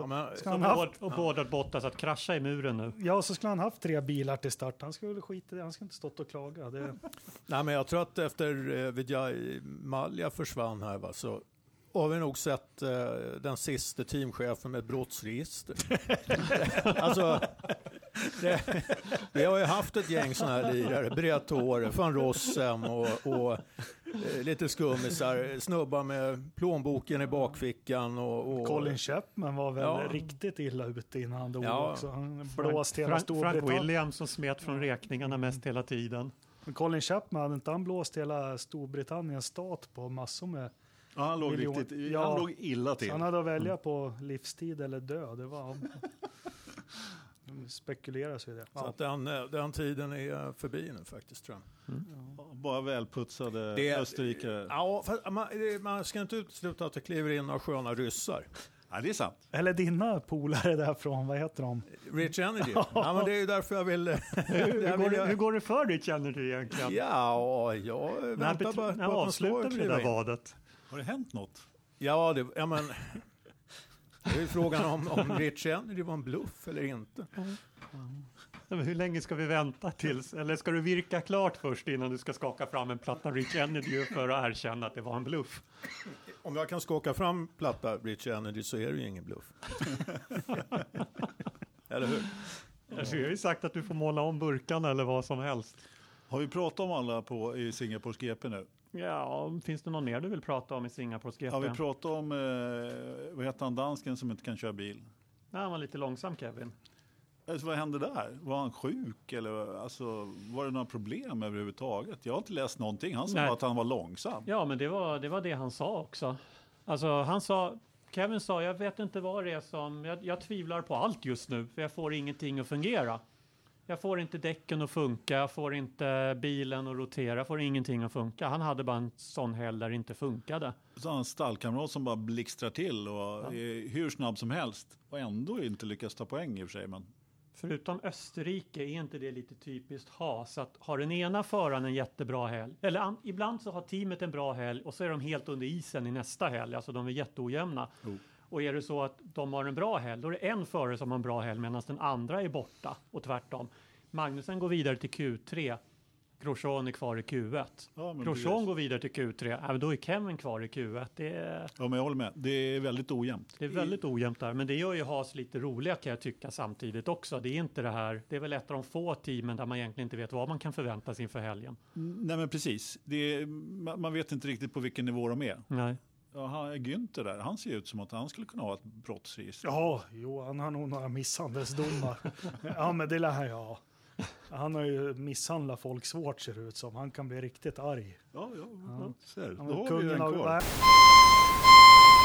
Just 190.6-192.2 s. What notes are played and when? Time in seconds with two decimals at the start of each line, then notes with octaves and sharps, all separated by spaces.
190.83 C6
191.65 C6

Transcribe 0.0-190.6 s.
Ja, men- ska Och, han haft, och bådat Bottas att krascha i muren nu. ja, så skulle han haft tre bilar till start. Han skulle skita det, han skulle inte stått och klaga. Det, Nej, men jag tror att efter eh, Vijay Malja försvann här va, så har vi nog sett eh, den sista teamchefen med brottsregister. alltså, det, vi har ju haft ett gäng sådana här lirare, Briatore, van Rossem och, och eh, lite skummisar, snubbar med plånboken i bakfickan och... och Colin Chapman var väl Ja. riktigt illa ute innan han dog Ja. också. Han blåst hela Frank, Frank. Williams som smet från räkningarna mest hela tiden. Men Colin Chapman, hade inte han blåst hela Storbritanniens stat på massor med... Ja, han, låg Miljon- riktigt, Ja. han låg illa till. Så han hade att välja på livstid eller dö. Det var... Det spekuleras ju det. Så Ja. att den, eh, den tiden är förbi nu faktiskt tror jag. Bara välputsade Det- österrikare. Ja, för man, man ska inte utesluta att det kliver in några sköna ryssar. Ja, det är sant. Eller dina polare därifrån, vad heter de? Rich Energy. ja, men det är ju därför jag vill... Hur, jag går det, hur går det för känner du egentligen? Ja, jag när väntar bara när på att man avslutar slår vi det där in. vadet? Har det hänt något? Ja, det, ja, men... Det är frågan om, om Rich Energy var en bluff eller inte. Men hur länge ska vi vänta tills? Eller ska du virka klart först innan du ska skaka fram en platta Rich Energy för att erkänna att det var en bluff? Om jag kan skaka fram platta Rich Energy så är det ju ingen bluff. eller hur? Alltså, jag har ju sagt att du får måla om burkarna eller vad som helst. Har vi pratat om alla på, i Singapores GP nu? Ja, finns det någon mer du vill prata om i Singapores GP? Har vi pratat om, eh, vad heter han, dansken som inte kan köra bil? Nej, han var lite långsam Kevin. Alltså, vad hände där? Var han sjuk eller alltså, var det några problem överhuvudtaget? Jag har inte läst någonting. Han sa Nej. att han var långsam. Ja, men det var, det var det han sa också. Alltså, han sa, Kevin sa, jag vet inte vad det är som, jag, jag tvivlar på allt just nu, för jag får ingenting att fungera. Jag får inte däcken att funka, jag får inte bilen att rotera, jag får ingenting att funka. Han hade bara en sån helg där det inte funkade. Så han en stallkamrat som bara blixtrar till och är hur snabb som helst och ändå inte lyckas ta poäng i och för sig. Men Förutom Österrike är inte det lite typiskt Haas att har den ena föraren en jättebra helg, eller an, ibland så har teamet en bra helg och så är de helt under isen i nästa helg, alltså de är jätteojämna. Oh. Och är det så att de har en bra helg, då är det en förare som har en bra helg medan den andra är borta och tvärtom. Magnusen går vidare till Q3, Grosjean är kvar i Q1. Ja, Grosjean går vidare till Q3, ja, men då är Kevin kvar i Q1. Det är, ja, men jag håller med. Det är väldigt ojämnt. det är väldigt ojämnt där, men det gör ju Haas lite roliga kan jag tycka samtidigt också. Det är inte det här, det är väl ett av de få teamen där man egentligen inte vet vad man kan förvänta sig inför helgen. Nej men precis. Är, man vet inte riktigt på vilken nivå de är. Nej. Ja, han, Günther där, han ser ut som att han skulle kunna ha ett brottsregister. Ja, jo, han har nog några misshandelsdomar. ja, men det lär han ju ha. Han har ju misshandlat folk svårt ser det ut som. Han kan bli riktigt arg. Ja, ja, ja. Ser, då har vi den av, vad är kvar.